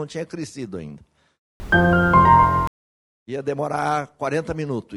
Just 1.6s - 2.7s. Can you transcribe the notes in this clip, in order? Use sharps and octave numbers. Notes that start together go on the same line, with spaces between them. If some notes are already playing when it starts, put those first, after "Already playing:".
F2 F3 G6
F6
F1 C6
A#5
C6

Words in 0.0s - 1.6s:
tinha crescido ainda.